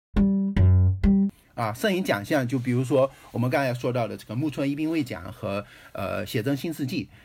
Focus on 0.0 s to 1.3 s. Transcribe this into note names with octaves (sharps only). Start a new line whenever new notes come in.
G3
F#2
G3